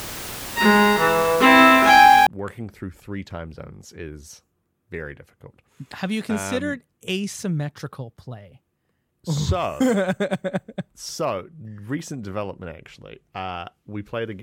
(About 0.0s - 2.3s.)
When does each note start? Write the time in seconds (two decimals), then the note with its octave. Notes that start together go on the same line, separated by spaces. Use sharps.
0.57 G#3 A#5
0.99 E3
1.40 C4 E4
1.85 G5 G#5